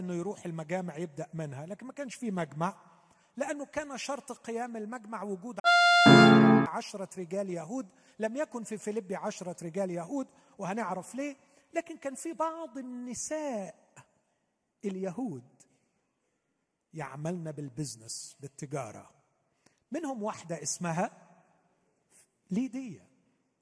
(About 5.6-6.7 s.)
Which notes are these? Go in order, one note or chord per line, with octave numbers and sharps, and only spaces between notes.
F5
A1 C#3 F3 A3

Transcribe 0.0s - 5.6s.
إنه يروح المجامع يبدأ منها لكن ما كانش في مجمع. لأنه كان شرط قيام المجمع وجود